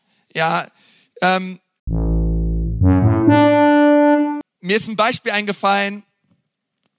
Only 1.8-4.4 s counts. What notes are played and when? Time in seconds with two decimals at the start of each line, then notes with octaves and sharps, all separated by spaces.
1.87 A1
2.81 F#2
3.02 A2
3.27 D4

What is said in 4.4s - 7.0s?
mir ist ein Beispiel eingefallen,